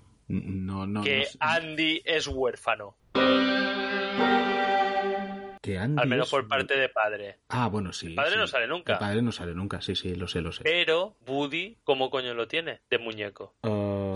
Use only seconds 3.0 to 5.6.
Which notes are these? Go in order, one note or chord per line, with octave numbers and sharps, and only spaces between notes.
G3 C4 G4 B4 D#5
B3 G4 G#4 A#4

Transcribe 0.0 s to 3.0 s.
No, no, que no sé. Andy es huérfano.